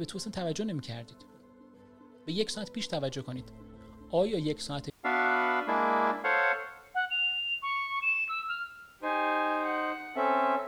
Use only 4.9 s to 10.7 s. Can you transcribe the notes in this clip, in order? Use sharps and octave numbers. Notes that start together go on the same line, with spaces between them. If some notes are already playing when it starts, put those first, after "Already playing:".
B3 D4 F#4 B4 E5 F5
G#3 A#3 D4 E4
A4 C5 C#5 F5 F#5
F#5
F7
C#6
E7
E6
F6
D#4 G4 C5 G#5
F#5
C4 C#4 A4 E5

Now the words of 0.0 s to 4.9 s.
به تو اصلا توجه نمی‌کردید. به یک ساعت پیش توجه کنید. آیا یک ساعت